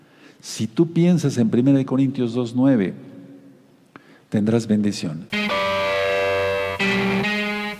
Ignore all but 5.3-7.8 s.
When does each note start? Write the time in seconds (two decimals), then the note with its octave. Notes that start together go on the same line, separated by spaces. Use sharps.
5.33 G#3
5.50 B4 D5
6.80 B1 G3
7.23 G#3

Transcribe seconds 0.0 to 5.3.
Si tú piensas en 1 Corintios 2.9, tendrás bendición